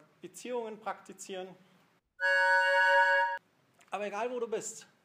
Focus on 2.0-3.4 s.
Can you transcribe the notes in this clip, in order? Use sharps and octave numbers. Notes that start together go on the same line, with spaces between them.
C#5 A#5 F#6 G#6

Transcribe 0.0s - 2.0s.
Beziehungen praktizieren.